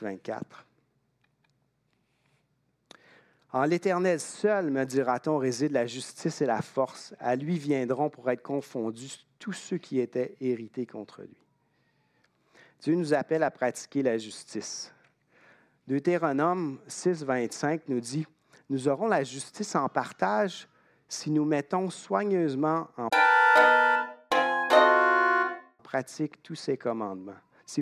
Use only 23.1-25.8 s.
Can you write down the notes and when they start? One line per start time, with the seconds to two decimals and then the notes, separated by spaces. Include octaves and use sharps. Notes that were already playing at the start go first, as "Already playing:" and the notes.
23.12 A#4 B4 G5 A5
23.55 B3 D#5
24.32 F3 C4 G#5
24.70 C4 F4 F#4 A4 D#5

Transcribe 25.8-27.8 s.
pratique tous ces commandements. Si